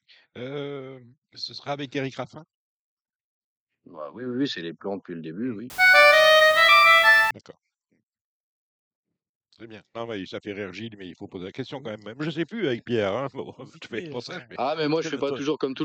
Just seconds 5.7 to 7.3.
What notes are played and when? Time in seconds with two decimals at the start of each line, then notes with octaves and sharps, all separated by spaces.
5.79 F#5
5.94 D5
6.13 D#5
6.41 D#5
6.57 E5
6.69 D6
6.85 E5
7.04 A5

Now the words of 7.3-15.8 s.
D'accord. Très bien. Non, mais ça fait rire Gilles, mais il faut poser la question quand même. Même Je sais plus avec Pierre, hein. Bon, je fais pour ça, mais- Ah, mais moi, je fais pas toujours comme tout